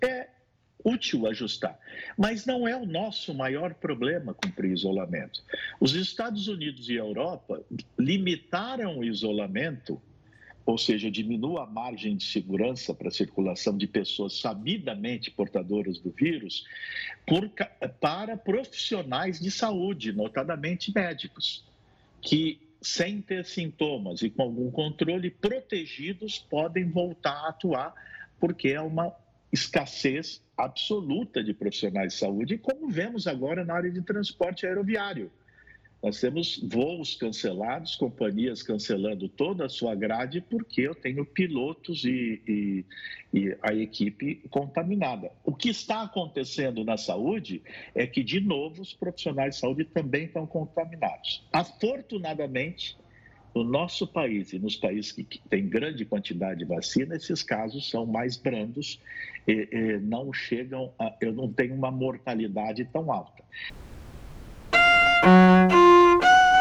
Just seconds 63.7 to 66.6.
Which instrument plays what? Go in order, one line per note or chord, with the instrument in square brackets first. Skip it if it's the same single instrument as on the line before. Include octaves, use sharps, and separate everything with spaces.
[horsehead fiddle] F5
F#3
F4
F#5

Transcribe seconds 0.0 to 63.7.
É útil ajustar, mas não é o nosso maior problema cumprir isolamento. Os Estados Unidos e a Europa limitaram o isolamento ou seja, diminua a margem de segurança para a circulação de pessoas sabidamente portadoras do vírus por, para profissionais de saúde, notadamente médicos, que sem ter sintomas e com algum controle, protegidos, podem voltar a atuar, porque é uma escassez absoluta de profissionais de saúde, como vemos agora na área de transporte aeroviário. Nós temos voos cancelados, companhias cancelando toda a sua grade, porque eu tenho pilotos e, e, e, a equipe contaminada. O que está acontecendo na saúde é que, de novo, os profissionais de saúde também estão contaminados. Afortunadamente, no nosso país e nos países que têm grande quantidade de vacina, esses casos são mais brandos, e, e não chegam, a, eu não tenho uma mortalidade tão alta.